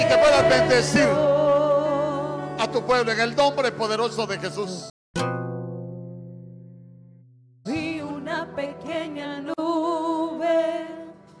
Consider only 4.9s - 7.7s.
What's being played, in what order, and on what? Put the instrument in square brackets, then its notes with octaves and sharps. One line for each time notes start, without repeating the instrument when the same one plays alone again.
[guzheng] B2 C4 B4 [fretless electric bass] F3